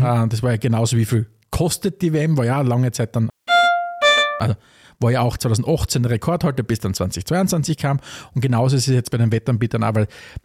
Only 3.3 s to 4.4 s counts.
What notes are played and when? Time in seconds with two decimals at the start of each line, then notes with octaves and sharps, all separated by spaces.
3.48 F5
4.02 D5